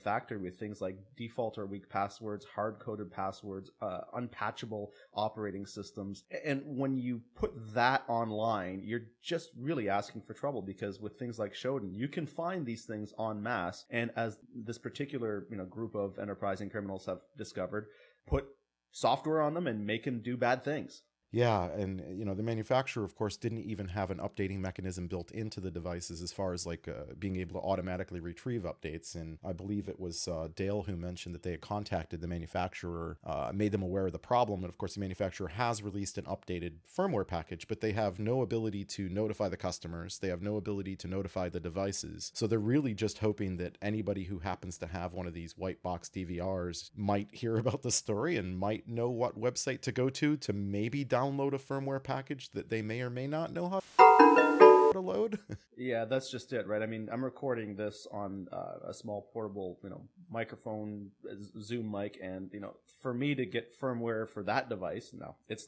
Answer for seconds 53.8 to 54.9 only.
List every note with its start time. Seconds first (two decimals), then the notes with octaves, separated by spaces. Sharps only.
53.99 G4 A4 B4 F#5 A#5 B5
54.19 C#4 D4 E4 A#4 B5
54.36 B4 D#5
54.60 F#4 A4 D5 A5 B5